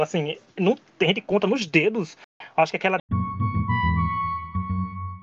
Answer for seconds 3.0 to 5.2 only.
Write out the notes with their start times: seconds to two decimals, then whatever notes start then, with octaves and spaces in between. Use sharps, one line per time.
3.11 F#2 A#2 C#6
3.40 G#2 B2 C#6
3.54 E2 G#2
3.69 F#2 A#2 B5
3.83 E2 G#2
3.97 C#6
4.54 F#2 C#6
4.69 F#2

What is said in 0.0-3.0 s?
Assim, não, a gente conta nos dedos. Acho que aquela.